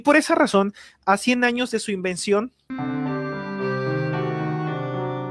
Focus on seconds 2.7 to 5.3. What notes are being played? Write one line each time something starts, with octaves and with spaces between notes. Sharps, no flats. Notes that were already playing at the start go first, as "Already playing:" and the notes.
Already playing: C4
D3
D4 G4
G3
C3 G4
D#3
A3 F#4
D#3
C3 D4
F#3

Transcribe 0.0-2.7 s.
por esa razón, a 100 años de su invención,